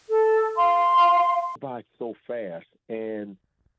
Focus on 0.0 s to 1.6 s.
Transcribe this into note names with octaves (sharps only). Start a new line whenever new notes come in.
A4
F5 C6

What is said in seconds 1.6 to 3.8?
by so fast, and